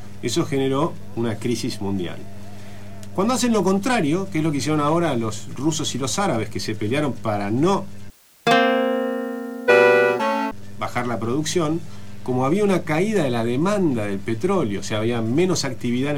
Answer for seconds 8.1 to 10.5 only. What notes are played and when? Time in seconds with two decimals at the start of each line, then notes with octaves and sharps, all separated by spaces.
8.47 A#3 C4
9.68 B2 G3 B4
10.19 A3 C#4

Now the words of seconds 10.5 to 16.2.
bajar la producción, como había una caída de la demanda del petróleo, o sea, había menos actividad en